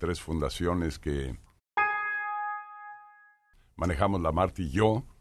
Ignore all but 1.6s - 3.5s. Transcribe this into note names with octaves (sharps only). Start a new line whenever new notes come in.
G#5 D#6 G#6 C7 D#7